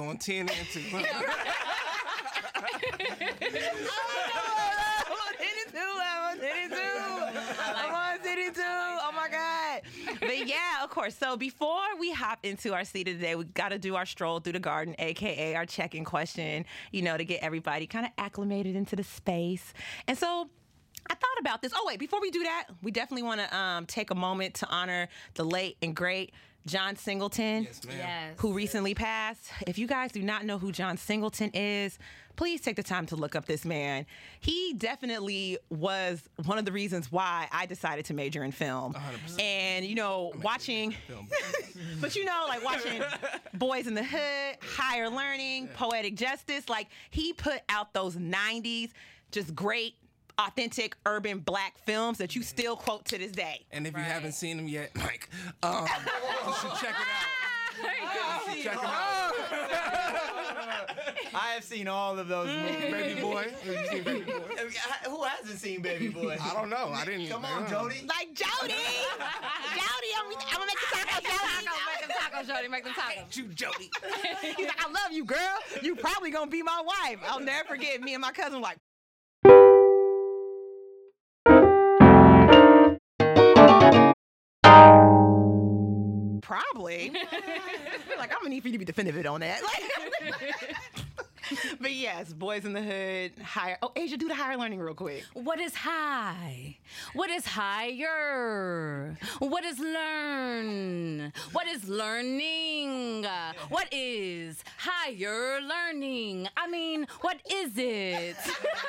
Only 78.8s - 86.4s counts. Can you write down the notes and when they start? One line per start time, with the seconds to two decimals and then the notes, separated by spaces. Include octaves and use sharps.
79.45 G4 B4
81.46 C4 D#4 E4 A#4
81.62 G4
82.00 C2 F2 A3 F#4 G5
82.48 D4 D#4 A#4 C5 E5 F7
83.20 D#3
83.36 D#4 F#4 A#4
83.56 D3 G#3 A3 D4
83.68 A3 G4 A#4
83.80 C#3 E3 B3 D#4 F#4 G#4
83.92 C#3 A#3 D#4
84.64 G#2 G3 D#4 D#5 F5 G5